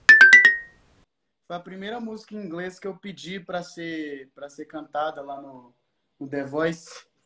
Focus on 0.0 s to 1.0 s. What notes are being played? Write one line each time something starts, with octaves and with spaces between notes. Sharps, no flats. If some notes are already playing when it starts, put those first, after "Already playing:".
A6
G6
B6
A#6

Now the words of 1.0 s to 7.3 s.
foi a primeira música em inglês que eu pedi para ser para ser cantada lá no, no The Voice,